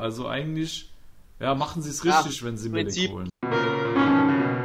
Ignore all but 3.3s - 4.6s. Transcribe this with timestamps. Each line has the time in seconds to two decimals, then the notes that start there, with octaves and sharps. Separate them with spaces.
3.43 B2
3.51 A#2 C#3 A#4
3.85 A#2
3.95 G#2 B2 C#4
4.06 F3
4.18 D#3
4.29 C#3
4.39 B2